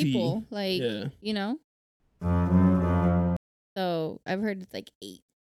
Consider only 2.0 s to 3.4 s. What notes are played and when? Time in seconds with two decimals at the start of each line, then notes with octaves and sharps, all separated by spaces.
2.23 F2
2.51 F#2
2.80 F2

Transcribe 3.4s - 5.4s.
So I've heard it's like eight.